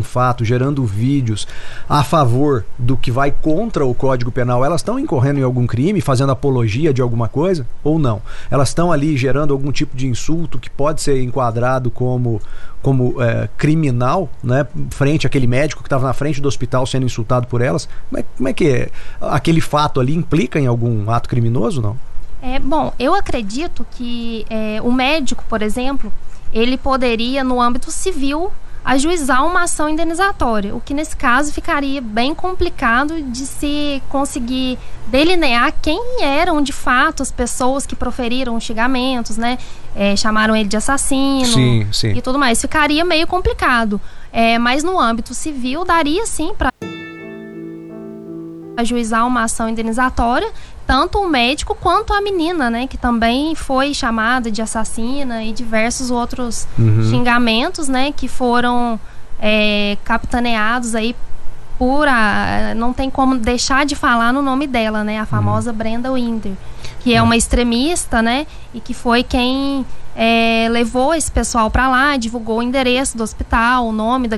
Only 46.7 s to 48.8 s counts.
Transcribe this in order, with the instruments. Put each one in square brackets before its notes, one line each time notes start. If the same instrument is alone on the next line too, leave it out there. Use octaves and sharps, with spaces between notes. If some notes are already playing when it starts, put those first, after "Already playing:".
[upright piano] E3 [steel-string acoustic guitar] A4
[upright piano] A3 G4
E3
A3 G4
E3
G4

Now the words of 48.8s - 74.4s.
ajuizar uma ação indenizatória tanto o médico quanto a menina, né, que também foi chamada de assassina e diversos outros uhum. xingamentos, né, que foram é, capitaneados aí por a, não tem como deixar de falar no nome dela, né? A famosa uhum. Brenda Winder, que é uhum. uma extremista, né? E que foi quem é, levou esse pessoal para lá, divulgou o endereço do hospital, o nome da